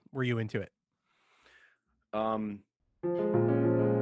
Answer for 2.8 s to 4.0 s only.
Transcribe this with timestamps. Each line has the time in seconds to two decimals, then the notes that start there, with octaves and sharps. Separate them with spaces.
3.03 F3
3.19 G#3
3.34 A#2
3.48 C#4
3.64 F3
3.79 G#3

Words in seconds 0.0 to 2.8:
Were you into it? Um,